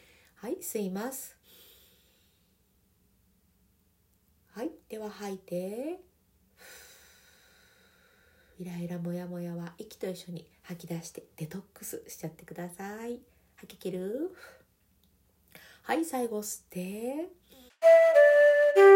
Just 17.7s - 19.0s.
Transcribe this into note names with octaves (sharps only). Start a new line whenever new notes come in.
E5
D5
G4